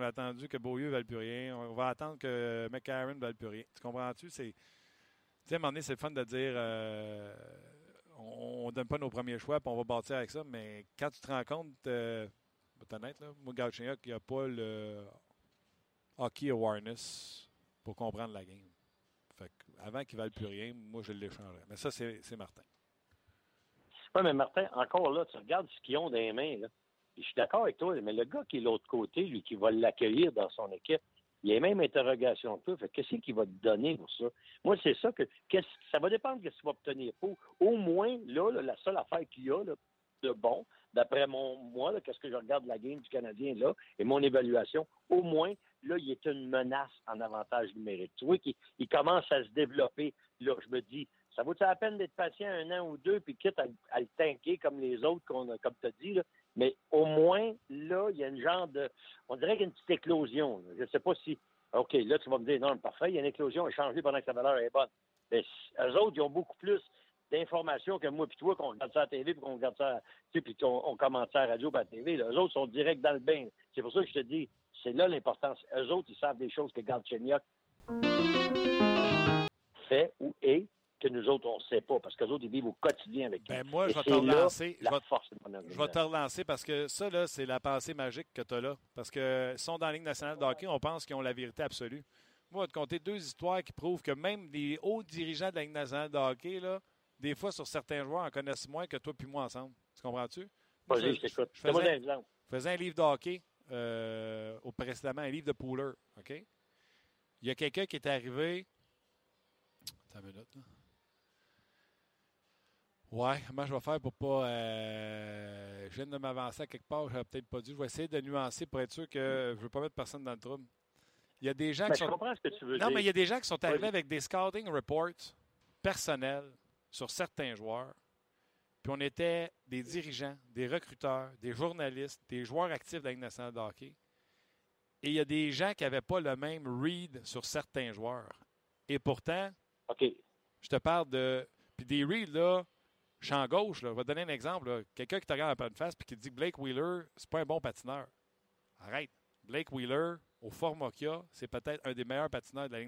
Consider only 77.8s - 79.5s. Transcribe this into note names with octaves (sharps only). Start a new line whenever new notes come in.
A#3
F3 D4
F3 E4
C4 F#4
C4
F#4
C4 F4
G#3
E4 F#4
G#4
D#3 G4
D#3 G#4